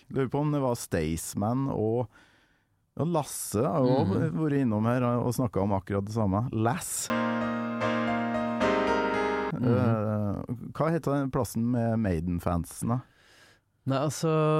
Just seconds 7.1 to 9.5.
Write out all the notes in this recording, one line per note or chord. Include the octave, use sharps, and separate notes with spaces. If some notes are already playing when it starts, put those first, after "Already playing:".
Already playing: A#2 A#3 D#4 C5
D#5
A#2 A#3 D#4 C5
F5
D#5
C2 C3 G#3 D#4 C5
A#4
G#4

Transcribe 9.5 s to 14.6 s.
Mm Eh, hva heter den plassen med Maiden-fansen, da? Nei, altså